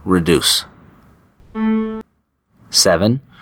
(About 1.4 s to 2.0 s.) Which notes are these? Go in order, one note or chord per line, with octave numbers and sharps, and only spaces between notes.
A3